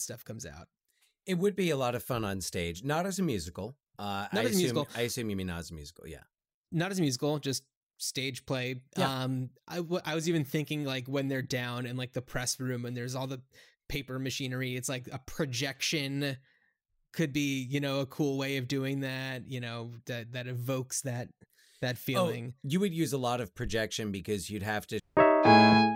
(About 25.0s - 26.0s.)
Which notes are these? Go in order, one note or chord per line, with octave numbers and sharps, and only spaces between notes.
D#4 G4 C#5 E5
A2 E4 G#4 A4 G#5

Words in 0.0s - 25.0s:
stuff comes out It would be a lot of fun on stage, not as a musical. Uh, Not I as a assume, musical. I assume you mean not as a musical. Yeah. not as a musical just stage play Yeah. um I, w- I was even thinking like when they're down in like the press room and there's all the paper machinery it's like a projection could be you know a cool way of doing that you know that that evokes that that oh, feeling Oh, you would use a lot of projection because you'd have to